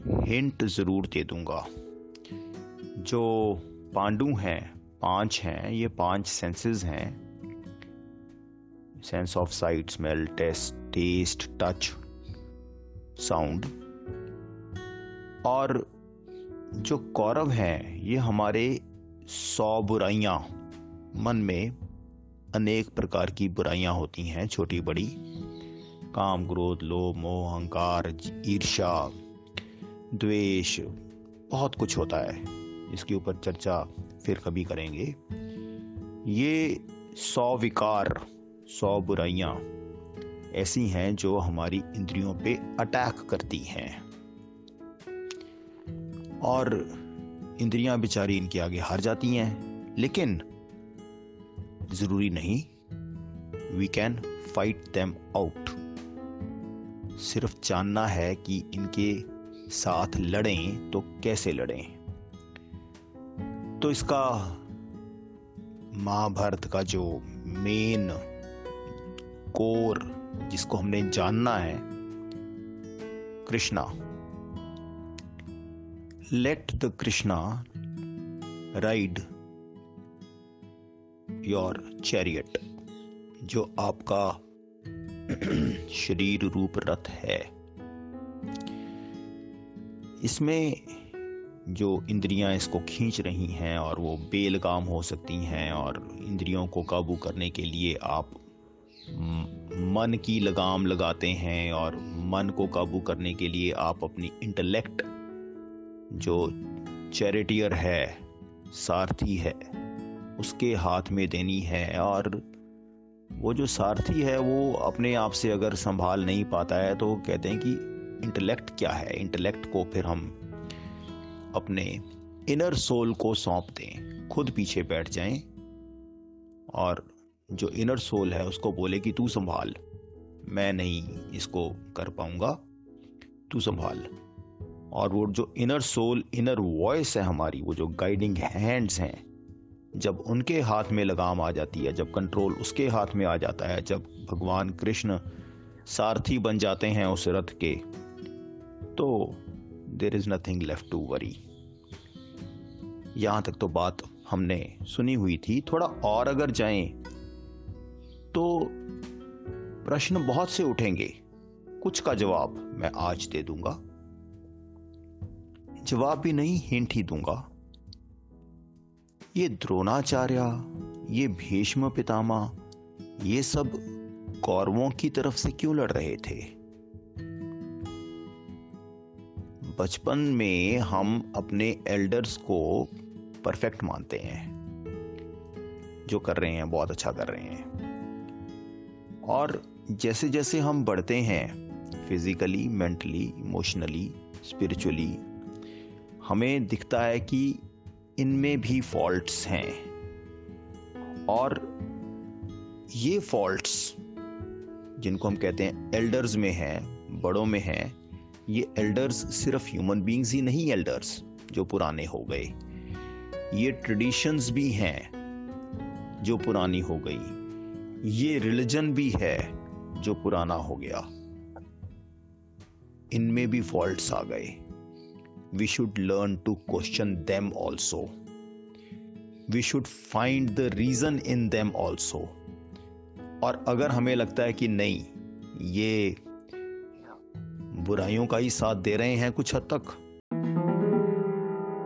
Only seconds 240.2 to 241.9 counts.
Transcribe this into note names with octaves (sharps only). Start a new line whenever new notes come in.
E3
E3
F3
G3
G#3
G3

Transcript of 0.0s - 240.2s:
हिंट ज़रूर दे दूँगा। जो पांडु हैं, पाँच हैं, ये पाँच सेंसेस हैं। Sense of sight smell taste taste touch sound और जो कौरव हैं, ये हमारे सौ बुराइयाँ। मन में अनेक प्रकार की बुराइयाँ होती हैं छोटी बड़ी काम, क्रोध, लोभ, मोह, अहंकार ईर्षा द्वेष, बहुत कुछ होता है। इसके ऊपर चर्चा फिर कभी करेंगे। ये सौ विकार, सौ बुराइयाँ ऐसी हैं जो हमारी इंद्रियों पे अटैक करती हैं। और इंद्रियाँ बेचारी इनके आगे हार जाती हैं, लेकिन ज़रूरी नहीं we can fight them out सिर्फ़ जानना है कि इनके साथ लड़ें तो कैसे लड़ें। तो इसका महाभारत का जो मेन कोर जिसको हमने जानना है, Krishna. Let the Krishna ride your chariot जो आपका शरीर रूप रथ है। इसमें जो इंद्रियाँ इसको खींच रही हैं और वो बेलगाम हो सकती हैं और इंद्रियों को काबू करने के लिए आप मन की लगाम लगाते हैं और मन को काबू करने के लिए आप अपनी इंटेलेक्ट जो चैरिटियर है, सारथी है, उसके हाथ में देनी है और वो जो सारथी है, वो अपने आप से अगर संभाल नहीं पाता है तो कहते हैं कि इंटेलेक्ट क्या है? इंटेलेक्ट को फिर हम अपने इनर सोल को सौंप दें। खुद पीछे बैठ जाएँ और जो इनर सोल है, उसको बोले कि तू संभाल। मैं नहीं इसको कर पाऊँगा। तू संभाल। और वो जो इनर सोल इनर वॉइस है हमारी, वो जो गाइडिंग हैंड्स हैं जब उनके हाथ में लगाम आ जाती है, जब कंट्रोल उसके हाथ में आ जाता है, जब भगवान कृष्ण सारथी बन जाते हैं उस रथ के तो there is nothing left to worry यहाँ तक तो बात हमने सुनी हुई थी। थोड़ा और अगर जाएँ तो प्रश्न बहुत से उठेंगे। कुछ का जवाब मैं आज दे दूँगा। जवाब भी नहीं हिंट ही दूँगा। ये द्रोणाचार्य, ये भीष्म पितामा ये सब कौरवों की तरफ़ से क्यों लड़ रहे थे? बचपन में हम अपने एल्डर्स को परफेक्ट मानते हैं, जो कर रहे हैं, बहुत अच्छा कर रहे हैं। और जैसे जैसे हम बढ़ते हैं फिजिकली मेंटली इमोशनली स्पिरिचुअली हमें दिखता है कि इनमें भी फॉल्ट्स हैं। और ये फॉल्ट्स, जिनको हम कहते हैं एल्डर्स में हैं, बड़ों में हैं, ये एल्डर्स सिर्फ़ ह्यूमन बींग्स ही नहीं एल्डर्स, जो पुराने हो गए। ये ट्रेडिशंस भी हैं, जो पुरानी हो गई। ये रिलीजन भी है, जो पुराना हो गया। इनमें भी फॉल्ट्स आ गए। We should learn to question them also. We should find the reason in them also. और अगर हमें लगता है कि नहीं, ये बुराइयों का ही साथ दे रहे हैं कुछ हद तक